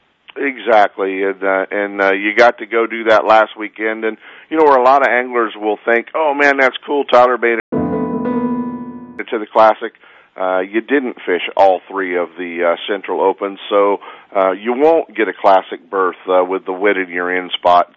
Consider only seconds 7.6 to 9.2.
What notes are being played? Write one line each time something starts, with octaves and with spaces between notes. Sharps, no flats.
F2 D3 F3 A3 B3
A3 B3
A3
B3
A#3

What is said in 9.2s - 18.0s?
it to the classic uh, you didn't fish all three of the uh, Central Opens, so uh, you won't get a classic berth uh, with the wit in your in spot